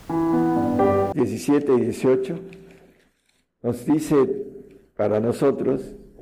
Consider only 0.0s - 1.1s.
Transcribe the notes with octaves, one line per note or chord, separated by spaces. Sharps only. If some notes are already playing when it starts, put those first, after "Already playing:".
E3
B3
G2
G3 G4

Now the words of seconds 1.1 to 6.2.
17 y 18 nos dice para nosotros